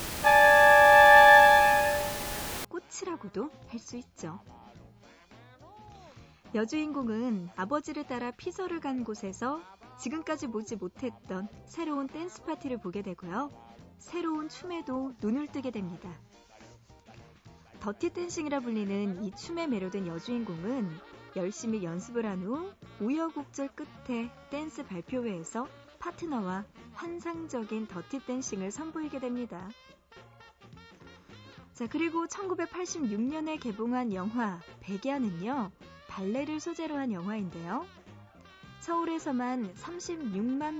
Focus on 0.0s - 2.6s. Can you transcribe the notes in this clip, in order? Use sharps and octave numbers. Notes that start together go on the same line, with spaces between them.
D5 G#5 A5